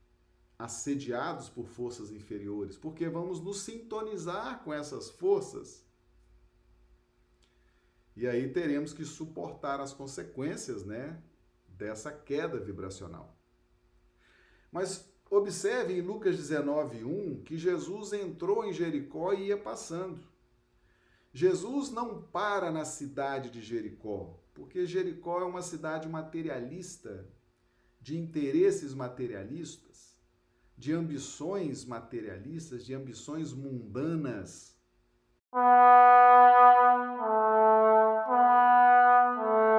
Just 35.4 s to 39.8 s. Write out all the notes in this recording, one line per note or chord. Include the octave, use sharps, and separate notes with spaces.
B3
A3
B3
A3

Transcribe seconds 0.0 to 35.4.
assediados por forças inferiores, porque vamos nos sintonizar com essas forças. E aí teremos que suportar as consequências, né, dessa queda vibracional. Mas observe em Lucas 19:1 que Jesus entrou em Jericó e ia passando. Jesus não para na cidade de Jericó, porque Jericó é uma cidade materialista de interesses materialistas, de ambições materialistas, de ambições mundanas.